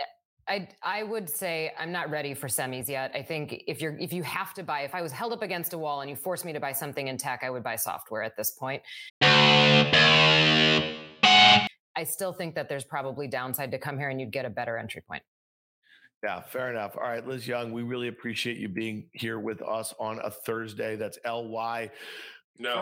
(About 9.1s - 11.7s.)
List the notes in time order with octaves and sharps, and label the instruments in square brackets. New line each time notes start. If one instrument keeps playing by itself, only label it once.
[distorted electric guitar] D2
D#2
G#3 F#5